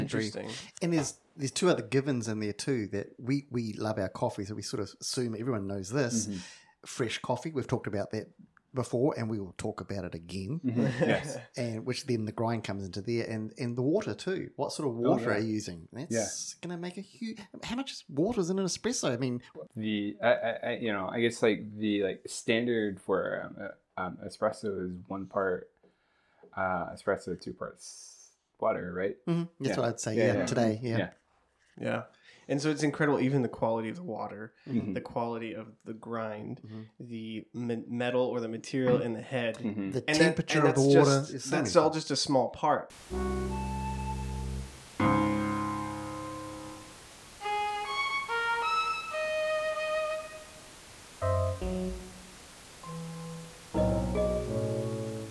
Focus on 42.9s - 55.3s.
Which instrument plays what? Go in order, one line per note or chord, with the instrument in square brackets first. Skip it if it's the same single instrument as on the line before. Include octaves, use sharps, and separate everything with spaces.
[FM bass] C2 [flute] F#4
[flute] A5
[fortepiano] C#2 G#2
[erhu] G#4
C#6
A#4
E6
D#5
D#5
[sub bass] F#2 [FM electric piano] C5 D#5 E5
[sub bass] A1 [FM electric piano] F#3
[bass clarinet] E3 [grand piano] C6
[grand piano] B1 C4 [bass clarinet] A2 [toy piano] E4 B4 D#5
[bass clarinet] B2 [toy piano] G#4 D#5
[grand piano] A2 C#4